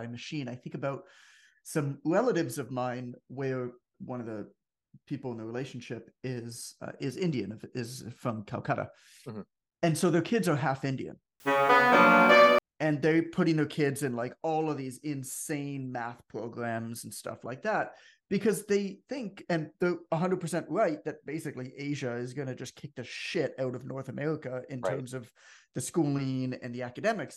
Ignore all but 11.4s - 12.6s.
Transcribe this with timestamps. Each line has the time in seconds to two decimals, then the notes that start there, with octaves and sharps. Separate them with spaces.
11.47 C#3
11.69 B3
11.92 F3 F#3 A#3 C#4 D4
12.30 B2 D5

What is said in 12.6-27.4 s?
and they're putting their kids in like all of these insane math programs and stuff like that because they think, and they're 100 percent right, that basically Asia is going to just kick the shit out of North America in right. terms of the schooling and the academics